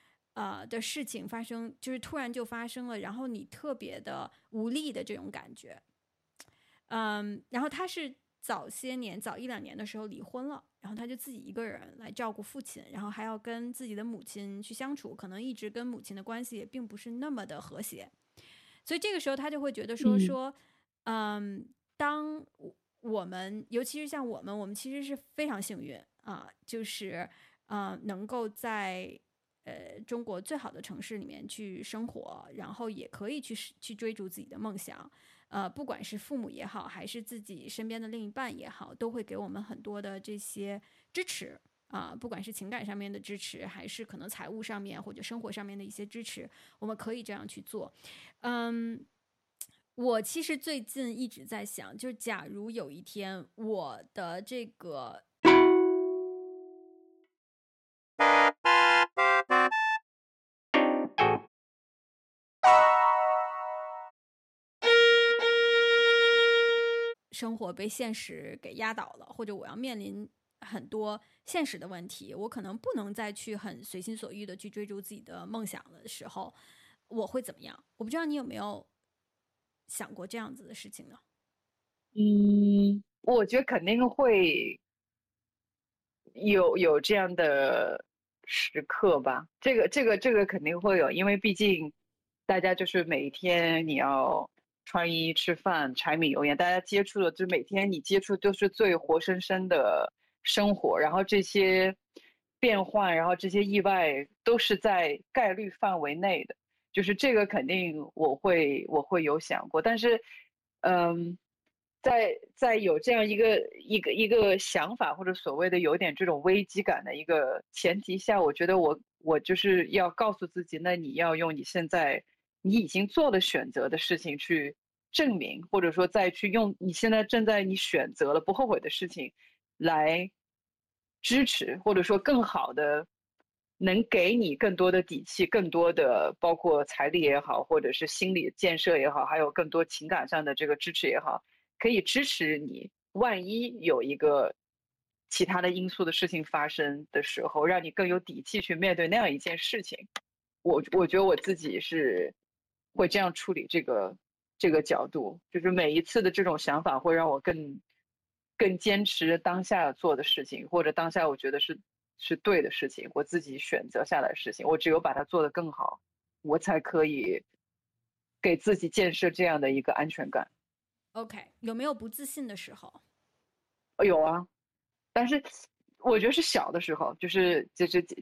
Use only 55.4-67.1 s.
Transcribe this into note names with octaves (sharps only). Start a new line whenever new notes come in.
E4 F#4 B5
D4 A#4 B4 D#5 F5 G#5
F4 B4 G#5 A5 C6 F6
G4 C5 F5
C4 F#4 C5 D5
A5
C4 D4 D#4 F4 G4 C#5
A1 F#4 G#4 A4 G5 G#5
D#5 F#5 A#5 B5 C#6 E6
A#4
A#4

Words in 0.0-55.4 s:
呃的事情发生，就是突然就发生了，然后你特别的无力的这种感觉。嗯，然后他是早些年早一两年的时候离婚了，然后他就自己一个人来照顾父亲，然后还要跟自己的母亲去相处，可能一直跟母亲的关系也并不是那么的和谐，所以这个时候他就会觉得说说，嗯，当我们尤其是像我们，我们其实是非常幸运啊，就是呃能够在。呃，中国最好的城市里面去生活，然后也可以去去追逐自己的梦想。呃，不管是父母也好，还是自己身边的另一半也好，都会给我们很多的这些支持啊。不管是情感上面的支持，还是可能财务上面或者生活上面的一些支持，我们可以这样去做。嗯，我其实最近一直在想，就假如有一天我的这个